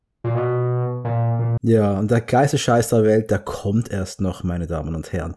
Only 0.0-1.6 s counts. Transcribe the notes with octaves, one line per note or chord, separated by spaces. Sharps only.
A#2
B2
A#2
A#2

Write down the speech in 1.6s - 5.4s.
Ja, und der geilste Scheiß der Welt, der kommt erst noch, meine Damen und Herren.